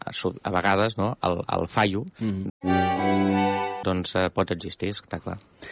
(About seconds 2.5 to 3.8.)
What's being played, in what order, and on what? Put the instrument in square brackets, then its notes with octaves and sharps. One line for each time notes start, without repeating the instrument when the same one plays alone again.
[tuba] F#2 [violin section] C#4 G4 D5 G5
[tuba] G2 [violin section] E4 B4 F#5
[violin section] G4 B4 F#5 A5